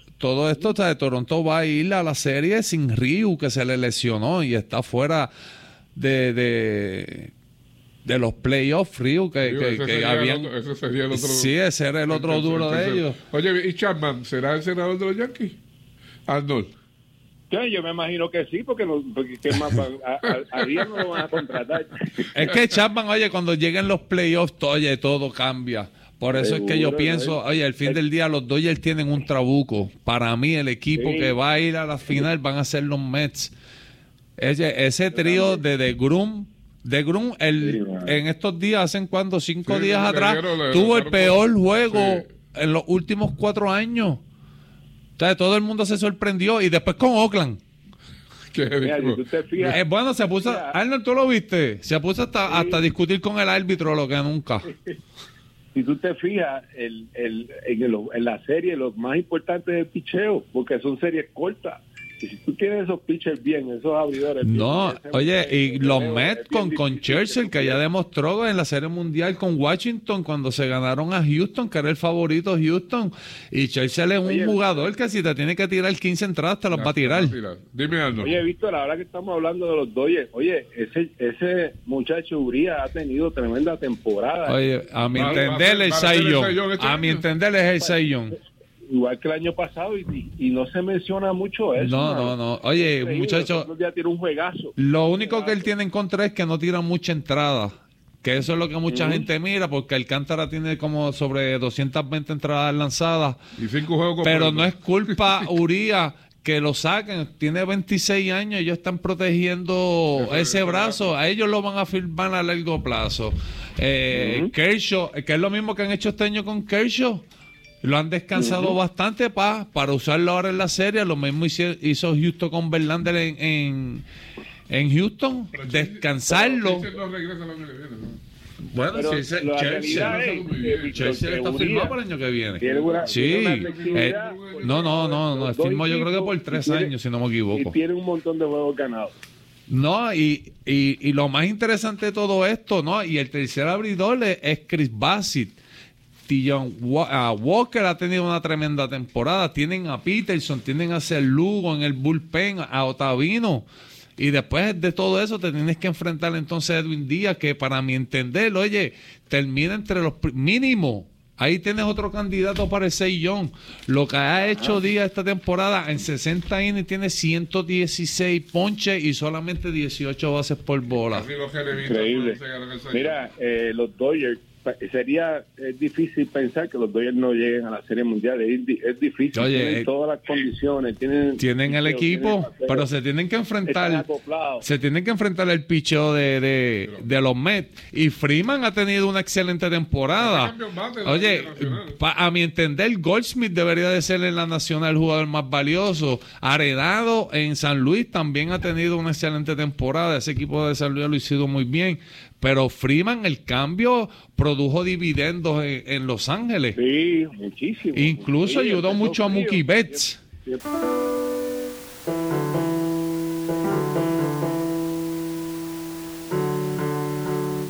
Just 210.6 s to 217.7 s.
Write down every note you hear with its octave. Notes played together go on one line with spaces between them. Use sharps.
D4
E4
B3 D4
E3
D3 F#3
E3
E3
G3
D3 F#3
E3
D3
E3
D3 F#3
D3 F#3
D3 F#3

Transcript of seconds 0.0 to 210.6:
todo esto, sea, de Toronto va a ir a la serie sin Ryu, que se le lesionó y está fuera de, de, de los playoffs, Ryu, que, Digo, que- ese que sería el habían... otro- ese sería el otro- Sí, ese era el otro el duro de ellos. Oye, ¿y Chapman será el senador de los Yankees? Arnold. Sí, yo me imagino que sí, porque, no, porque ¿qué más van? a, a, a Díaz no lo van a contratar. Es que Chapman, oye, cuando lleguen los playoffs, oye, todo cambia. Por eso es que yo pienso, ¿no? oye, al fin del día los Dodgers tienen un trabuco. Para mí, el equipo Sí. que va a ir a la final van a ser los Mets. Ese, ese trío de The Groom, The Groom, el, Sí, en estos días, ¿hacen cuánto? Cinco Sí, días atrás, tuvo el peor juego Sí. en los últimos cuatro años. O sea, todo el mundo se sorprendió. Y después con Oakland. ¿Qué Mira, dijo? si tú te fijas, Eh, bueno, se puso, Mira. Arnold, tú lo viste, se puso hasta, hasta a discutir con el árbitro lo que nunca. si tú te fijas el, el, en, el- en la serie, lo más importante es el picheo, porque son series cortas. Si tú tienes esos pitchers bien, esos abridores. bien, No, oye, y los Mets es con, con Churchill, que ya demostró en la Serie Mundial con Washington, cuando se ganaron a Houston, que era el favorito Houston, y Churchill es un Oye, jugador que si te tiene que tirar 15 entradas, te las va a tirar. Dime, Arnold. Oye, Víctor, ahora que estamos hablando de los Dodgers, oye, ese, ese muchacho Urias ha tenido tremenda temporada. Oye, a mi entender ser- el va a mi entender es el Saiyón. Igual que el año pasado, y, no se menciona mucho eso. No, no, no. Oye, Increíble, muchacho, día tiró un juegazo. Lo único que él tiene en contra es que no tira mucha entrada. Que eso es lo que mucha gente mira, porque Alcántara tiene como sobre 220 entradas lanzadas. Y cinco juegos Pero no es culpa Uría que lo saquen. Tiene 26 años, ellos están protegiendo Eso- ese brazo. A ellos lo van a firmar a largo plazo. Eh, Kershaw, que es lo mismo que han hecho este año con Kershaw. Lo han descansado bastante pa, para usarlo ahora en la serie. Lo mismo hizo, hizo Houston con Verlander en, en, en Houston. Descansarlo. Churchill no regresa el año que viene, ¿no? Bueno, Pero si ese-. Víctor, Churchill que está firmado para el año que viene. tiene una- Sí, tiene una eh, no, no, no, no, firmó yo creo que por y tres tiene- años, si no me equivoco. Y tiene un montón de juegos ganados. No, y, y, y lo más interesante de todo esto, ¿no? Y el tercer abridor es, es Chris Bassett. Tillon ah, Walker ha tenido una tremenda temporada. Tienen a Peterson, tienen a Ser Lugo en el bullpen, a Otavino. Y después de todo eso te tienes que enfrentar entonces a Edwin Díaz, que para mi entender, oye, termina entre los pri- mínimo. Ahí tienes otro candidato para el 6 John. Lo que ha hecho Díaz esta temporada en 60 innings tiene 116 ponches y solamente 18 bases por bola. Increíble. Mira, eh, los Dodgers, sería es difícil pensar que los Dodgers no lleguen a la Serie Mundial. Es, di- es difícil. Oye, tienen eh, todas las condiciones. Tienen, Tienen el equipo, tienen pero se tienen que enfrentar. Se tienen que enfrentar el picheo de, de, de los Mets. Y Freeman ha tenido una excelente temporada. Oye, a mi entender, Goldsmith debería de ser en la nacional el jugador más valioso. Arenado en San Luis también ha tenido una excelente temporada. Ese equipo de San Luis lo ha sido muy bien. Pero Freeman, el cambio, produjo dividendos en, en Los Ángeles. Sí, muchísimo. Incluso Sí, ayudó mucho a. Mookie Betts,